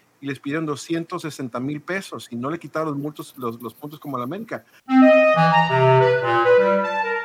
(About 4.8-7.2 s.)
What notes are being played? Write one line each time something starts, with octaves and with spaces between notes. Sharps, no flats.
C4
D#5
E3
A#5
C3
B4
A#2
B4
G3
A5
A#4